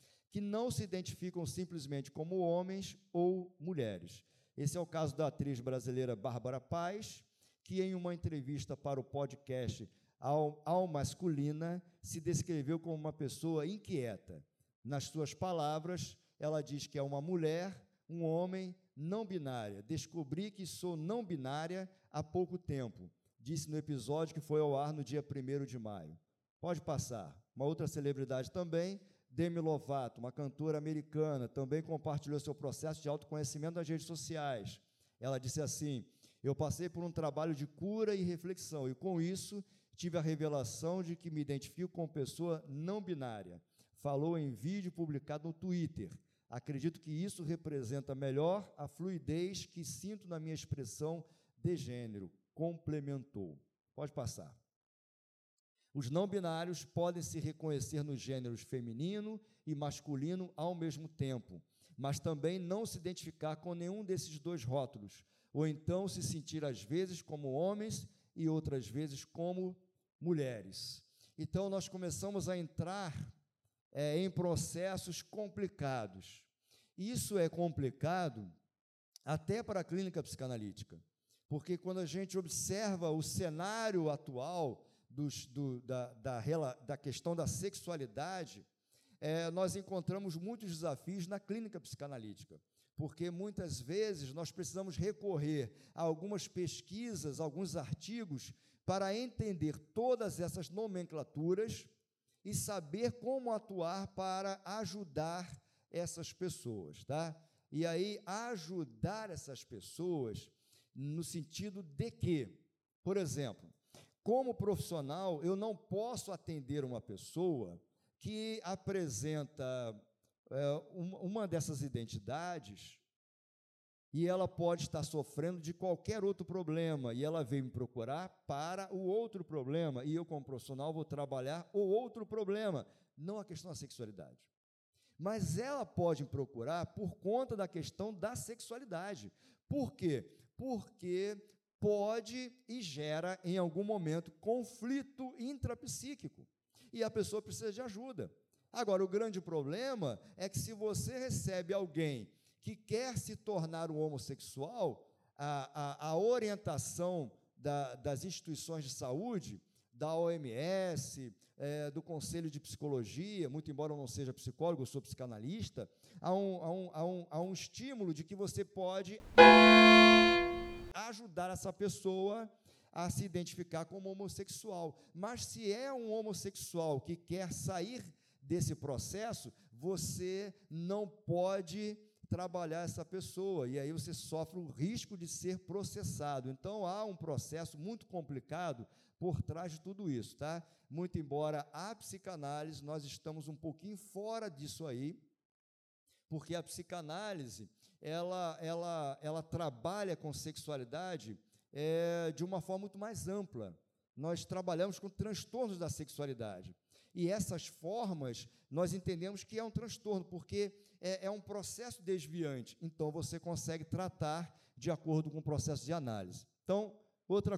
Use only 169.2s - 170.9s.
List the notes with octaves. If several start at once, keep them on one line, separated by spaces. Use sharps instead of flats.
A3 F4 B4 G#5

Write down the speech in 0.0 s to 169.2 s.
que não se identificam simplesmente como homens ou mulheres. Esse é o caso da atriz brasileira Bárbara Paz, que em uma entrevista para o podcast ao, ao masculina, se descreveu como uma pessoa inquieta. Nas suas palavras, ela diz que é uma mulher, um homem não binária. Descobri que sou não binária há pouco tempo, disse no episódio que foi ao ar no dia 1 de maio. Pode passar. Uma outra celebridade também, Demi Lovato, uma cantora americana, também compartilhou seu processo de autoconhecimento nas redes sociais. Ela disse assim: Eu passei por um trabalho de cura e reflexão, e com isso tive a revelação de que me identifico como pessoa não binária. Falou em vídeo publicado no Twitter. Acredito que isso representa melhor a fluidez que sinto na minha expressão de gênero. Complementou. Pode passar. Os não binários podem se reconhecer nos gêneros feminino e masculino ao mesmo tempo, mas também não se identificar com nenhum desses dois rótulos, ou então se sentir às vezes como homens e outras vezes como mulheres. Então, nós começamos a entrar é, em processos complicados. Isso é complicado até para a clínica psicanalítica, porque quando a gente observa o cenário atual dos, do, da, da, da, questão da sexualidade, é, nós encontramos muitos desafios na clínica psicanalítica, porque muitas vezes nós precisamos recorrer a algumas pesquisas, alguns artigos para entender todas essas nomenclaturas e saber como atuar para ajudar essas pessoas, tá? E aí ajudar essas pessoas no sentido de que, por exemplo, como profissional, eu não posso atender uma pessoa que apresenta uma dessas identidades e ela pode estar sofrendo de qualquer outro problema, e ela veio me procurar para o outro problema, e eu, como profissional, vou trabalhar o outro problema, não a questão da sexualidade. Mas ela pode me procurar por conta da questão da sexualidade. Por quê? Porque pode e gera, em algum momento, conflito intrapsíquico, e a pessoa precisa de ajuda. Agora, o grande problema é que se você recebe alguém que quer se tornar um homossexual, a, a, a orientação da, das instituições de saúde, da OMS, é, do Conselho de Psicologia, muito embora eu não seja psicólogo, eu sou psicanalista, há um, há, um, há, um, há um estímulo de que você pode